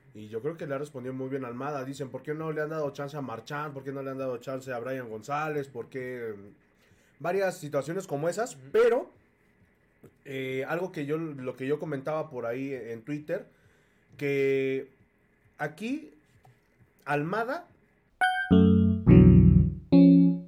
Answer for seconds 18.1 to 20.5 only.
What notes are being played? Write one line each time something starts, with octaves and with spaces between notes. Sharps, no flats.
F#5 G6
F#2 A3
B1 F2 B2 D3 E3 F#3
F3 C#4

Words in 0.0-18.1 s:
Y yo creo que le ha respondido muy bien a Almada. Dicen, ¿por qué no le han dado chance a Marchán? ¿Por qué no le han dado chance a Brian González? ¿Por qué? Varias situaciones como esas. Pero, eh, algo que yo, lo que yo comentaba por ahí en Twitter, que aquí Almada